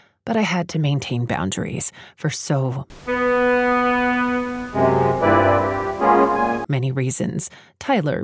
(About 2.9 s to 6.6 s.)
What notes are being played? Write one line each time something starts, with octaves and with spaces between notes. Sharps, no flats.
B3
F#2 C3 G#3
G2 A#2 C4 E4 B4 D5
G4
G#3 A#3 B3 C#4 F4 G#4
A#2 G#5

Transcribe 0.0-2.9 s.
But I had to maintain boundaries for so